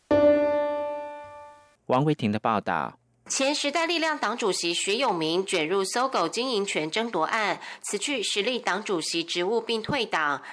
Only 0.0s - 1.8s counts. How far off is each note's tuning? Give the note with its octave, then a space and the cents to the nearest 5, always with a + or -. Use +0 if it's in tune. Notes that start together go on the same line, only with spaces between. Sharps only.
D4 -5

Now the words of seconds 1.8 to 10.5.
王维婷的报道。前时代力量党主席徐永明卷入搜狗经营权争夺案，辞去实力党主席职务并退党。